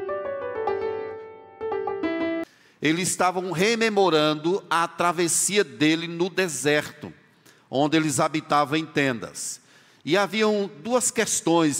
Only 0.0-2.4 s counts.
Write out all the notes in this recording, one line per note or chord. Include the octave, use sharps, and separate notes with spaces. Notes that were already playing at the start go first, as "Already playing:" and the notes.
Already playing: F#4 G4
D5
C#5
B4
A4
G4
A4
A4
G4
G4
E4
E4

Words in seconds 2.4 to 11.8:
Eles estavam rememorando a travessia dele no deserto, onde eles habitavam em tendas. E haviam duas questões